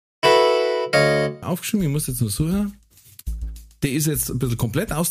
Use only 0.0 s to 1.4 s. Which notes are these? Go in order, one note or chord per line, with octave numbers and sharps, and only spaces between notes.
E4 F#4 A4 B4
D2 C#5 D#5 F5